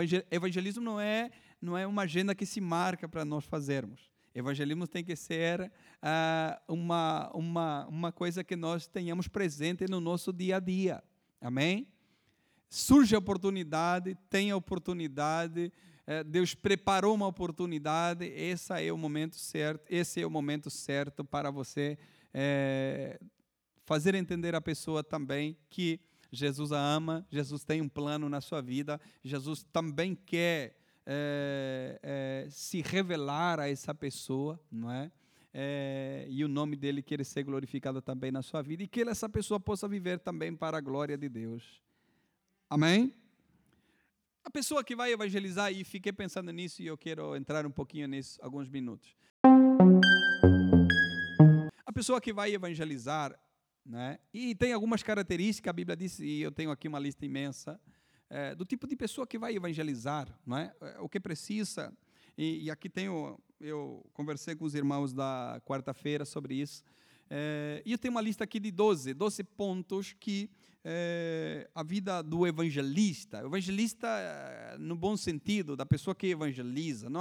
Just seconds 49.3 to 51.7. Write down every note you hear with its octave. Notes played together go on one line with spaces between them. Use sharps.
C4
F#3
G6
F#2
F2
G#6
D#3